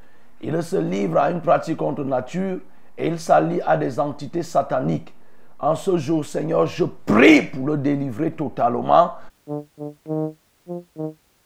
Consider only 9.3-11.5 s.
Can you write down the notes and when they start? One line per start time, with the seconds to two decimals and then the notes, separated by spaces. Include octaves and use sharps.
9.49 D3
9.79 D3
10.08 D#3
10.68 F3
10.97 D#3